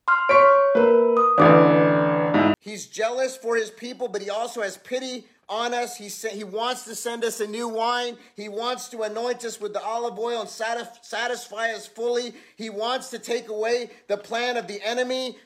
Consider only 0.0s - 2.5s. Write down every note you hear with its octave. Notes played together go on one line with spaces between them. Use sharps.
C6 F6
C#5 C#6 B6 D7
A#3 A#4 B4
D#6
A1 D3 E3 D5 D6
G#2 E4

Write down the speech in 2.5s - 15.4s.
He's jealous for his people, but he also has pity on us. He, sa- he wants to send us a new wine. He wants to anoint us with the olive oil and satisf- satisfy us fully. He wants to take away the plan of the enemy.